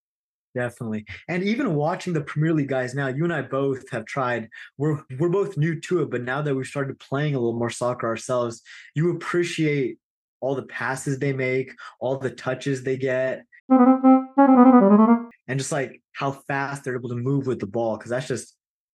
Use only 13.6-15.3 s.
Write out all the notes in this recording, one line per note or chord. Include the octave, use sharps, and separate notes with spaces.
C4
B3
C4
C4
C#4
C4
B3
C4
B3
G3
G#3
A3
A#3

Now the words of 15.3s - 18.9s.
and just like how fast they're able to move with the ball because that's just